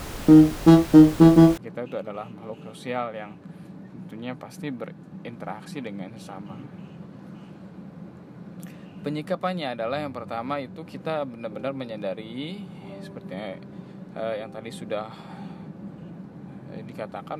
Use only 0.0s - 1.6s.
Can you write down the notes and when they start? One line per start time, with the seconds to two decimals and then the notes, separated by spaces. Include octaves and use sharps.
0.28 D#3
0.67 E3
0.93 D#3
1.20 E3
1.37 E3